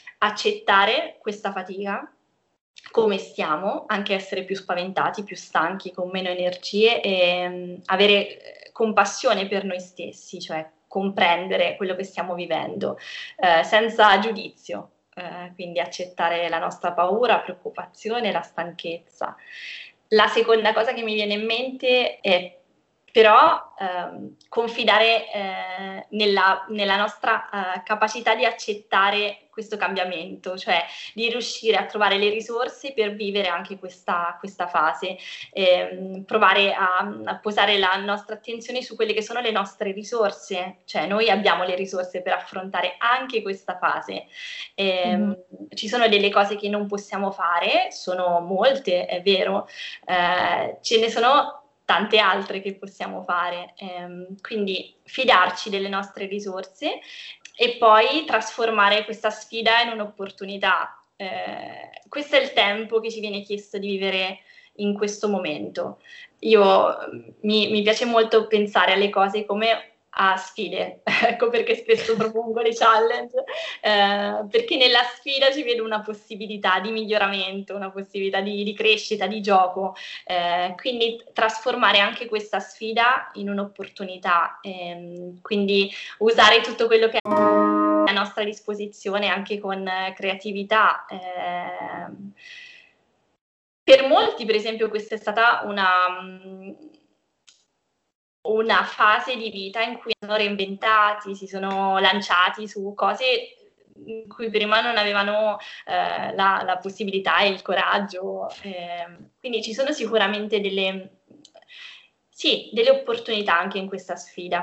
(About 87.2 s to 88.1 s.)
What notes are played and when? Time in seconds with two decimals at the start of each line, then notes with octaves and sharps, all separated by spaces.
87.25 G#3
87.31 D#4
87.37 G#3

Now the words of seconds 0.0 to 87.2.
accettare questa fatica come stiamo, anche essere più spaventati, più stanchi, con meno energie e um, avere eh, compassione per noi stessi, cioè comprendere quello che stiamo vivendo eh, senza giudizio, eh, quindi accettare la nostra paura, preoccupazione, la stanchezza. La seconda cosa che mi viene in mente è però ehm, confidare eh, nella, nella, nostra eh, capacità di accettare questo cambiamento, cioè di riuscire a trovare le risorse per vivere anche questa, questa fase, eh, provare a, a, posare la nostra attenzione su quelle che sono le nostre risorse, cioè noi abbiamo le risorse per affrontare anche questa fase. Mm. Ci sono delle cose che non possiamo fare, sono molte, è vero, eh, ce ne sono tante altre che possiamo fare. Ehm, quindi fidarci delle nostre risorse e poi trasformare questa sfida in un'opportunità. Eh, questo è il tempo che ci viene chiesto di vivere in questo momento. Io mi, mi piace molto pensare alle cose come a sfide, ecco perché spesso propongo le challenge, eh, perché nella sfida ci vedo una possibilità di miglioramento, una possibilità di, di crescita, di gioco, eh, quindi trasformare anche questa sfida in un'opportunità, ehm, quindi usare tutto quello che è